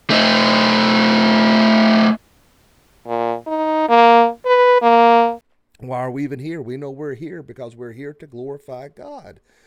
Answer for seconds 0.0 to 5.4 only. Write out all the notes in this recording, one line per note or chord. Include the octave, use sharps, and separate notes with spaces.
A3 D#4
A#2
D#4
A#3
B4
A#3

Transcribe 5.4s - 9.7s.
why are we even here? We know we're here because we're here to glorify God.